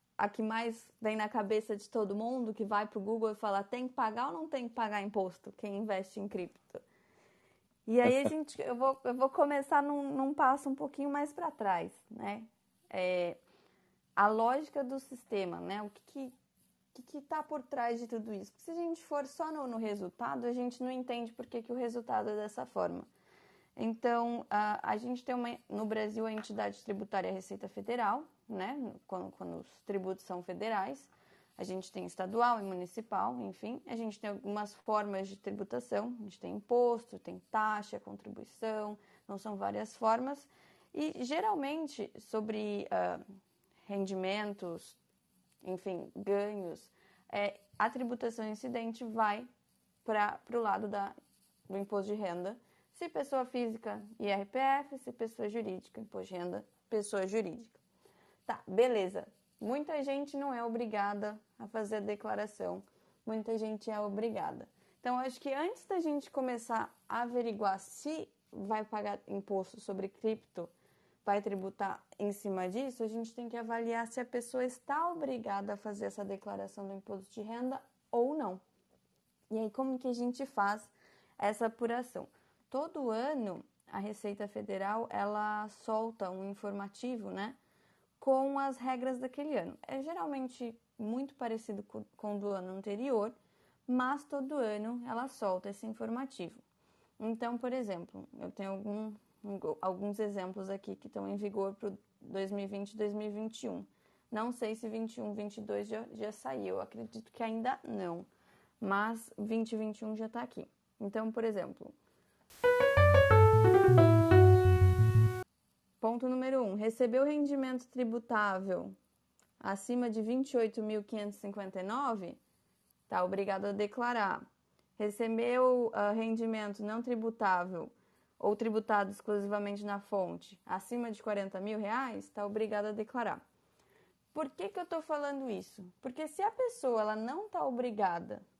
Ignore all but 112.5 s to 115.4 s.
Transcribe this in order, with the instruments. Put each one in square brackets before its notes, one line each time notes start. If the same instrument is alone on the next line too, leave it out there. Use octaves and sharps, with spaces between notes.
[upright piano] B4
C#5
[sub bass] F#2 [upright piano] D5
[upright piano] C#5
[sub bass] G2 [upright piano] A4
[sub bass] A2
[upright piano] F#4
G4
[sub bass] B2 [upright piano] F#4
[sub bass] A2 [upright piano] E4
[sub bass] G2 [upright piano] F#4
[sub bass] F#2
F#2
A2
A2